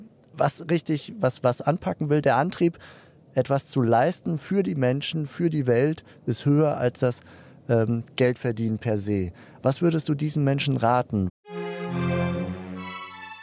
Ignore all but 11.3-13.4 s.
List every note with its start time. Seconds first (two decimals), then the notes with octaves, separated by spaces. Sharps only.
11.43 F3 G#4
11.85 F2 C3 F3 C5 D6
12.28 F#2
12.74 B5 C#6 E6
13.06 A5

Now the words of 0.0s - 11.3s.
was richtig, was, was anpacken will, der Antrieb, etwas zu leisten für die Menschen, für die Welt, ist höher als das ähm, Geldverdienen per se. Was würdest du diesen Menschen raten?